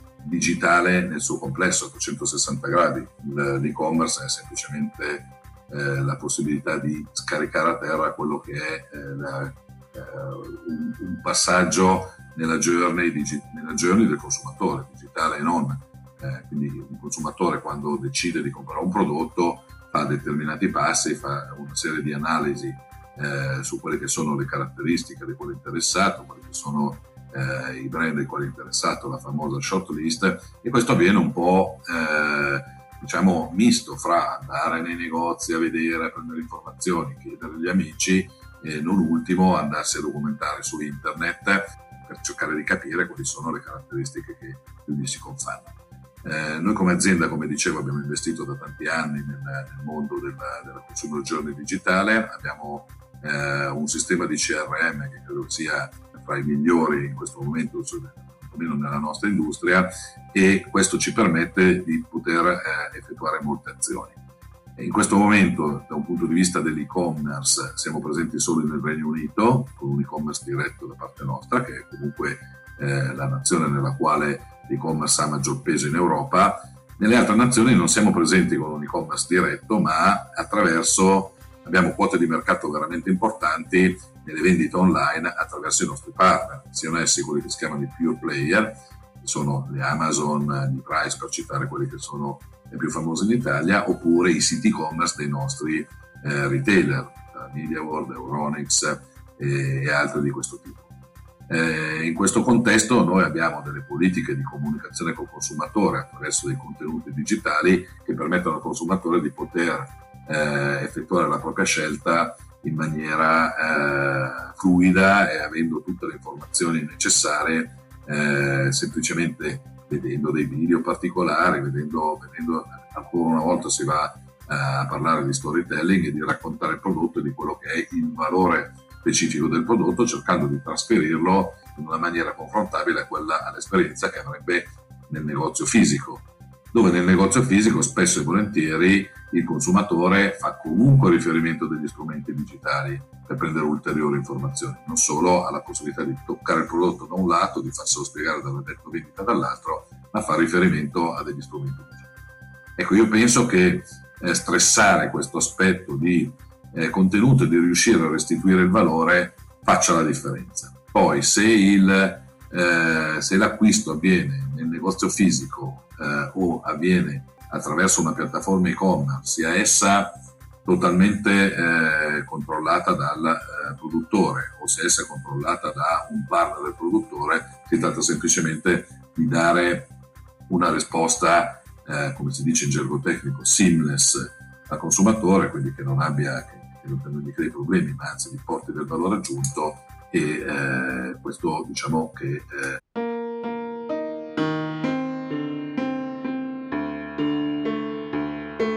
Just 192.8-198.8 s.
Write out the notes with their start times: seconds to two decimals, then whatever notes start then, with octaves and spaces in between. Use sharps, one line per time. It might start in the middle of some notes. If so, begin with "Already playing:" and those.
192.96 A#3
193.43 A#3
193.89 D#4
194.37 D#3
194.84 C4
195.30 D3
195.77 C4
196.24 C4
196.72 D2
197.18 D3
197.65 A3
198.13 D2
198.60 A3